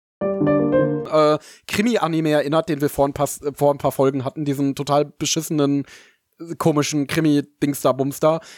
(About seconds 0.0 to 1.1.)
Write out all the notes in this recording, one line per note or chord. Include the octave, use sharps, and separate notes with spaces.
G3 D5
D3
D5
A#3
C5
D3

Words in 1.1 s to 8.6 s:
äh, Krimi-Anime erinnert, den wir vor ein, paar, vor ein paar Folgen hatten, diesen total beschissenen, komischen Krimi-Dingster Bumster.